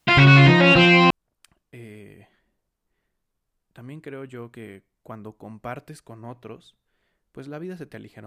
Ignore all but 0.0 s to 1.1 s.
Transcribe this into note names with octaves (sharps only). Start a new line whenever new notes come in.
F4
C#3 F#4
F#4
F4
F3 D#4
C#4
F3 C4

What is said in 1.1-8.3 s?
eh, también creo yo que cuando compartes con otros, pues la vida se te aligera